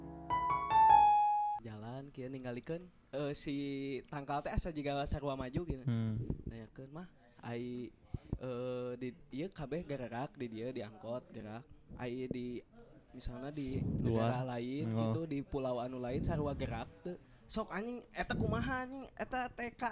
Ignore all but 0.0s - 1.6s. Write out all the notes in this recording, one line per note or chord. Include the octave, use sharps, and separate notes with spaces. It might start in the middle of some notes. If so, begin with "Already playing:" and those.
Already playing: C#2 C#3 E3
B5
C#6
A5
G#5